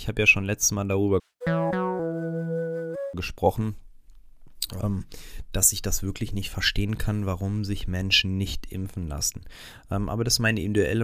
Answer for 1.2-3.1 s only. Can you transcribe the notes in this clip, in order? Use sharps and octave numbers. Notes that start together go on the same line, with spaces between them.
B4
E3 C#5
F#3 B4
E3
C#5